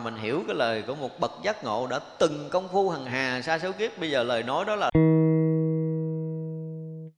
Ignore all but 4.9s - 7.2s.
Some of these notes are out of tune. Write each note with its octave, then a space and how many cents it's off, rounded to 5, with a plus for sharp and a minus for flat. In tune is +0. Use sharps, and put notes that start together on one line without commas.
D#3 +45